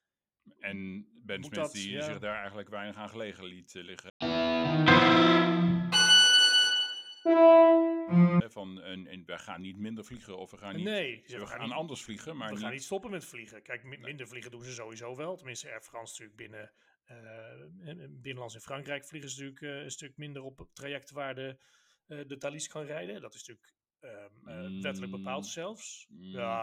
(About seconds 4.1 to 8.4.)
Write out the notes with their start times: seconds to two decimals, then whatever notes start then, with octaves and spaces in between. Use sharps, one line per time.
4.22 B3 E4
4.65 D#3
4.88 F3 B3 E4 F4 C5
5.93 F#6
7.26 E4
8.08 F3